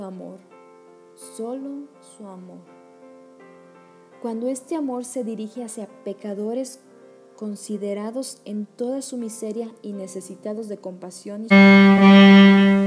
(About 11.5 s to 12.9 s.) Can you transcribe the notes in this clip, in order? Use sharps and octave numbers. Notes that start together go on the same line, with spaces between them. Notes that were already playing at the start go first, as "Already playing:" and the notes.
Already playing: G3
G3